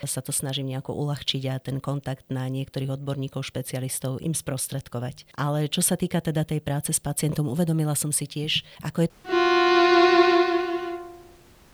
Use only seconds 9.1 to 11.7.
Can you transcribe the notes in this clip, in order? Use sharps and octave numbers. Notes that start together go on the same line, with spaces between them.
F4 F#4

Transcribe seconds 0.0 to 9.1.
sa to snažím nejako uľahčiť a ten kontakt na niektorých odborníkov, špecialistov im sprostredkovať. Ale čo sa týka teda tej práce s pacientom, uvedomila som si tiež, ako je